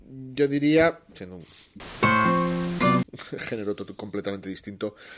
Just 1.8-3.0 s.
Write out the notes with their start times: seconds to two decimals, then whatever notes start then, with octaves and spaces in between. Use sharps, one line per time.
2.03 A2 C5 C#6
2.25 F3 C4
2.81 C3 F#3 B3 F4 D5 C7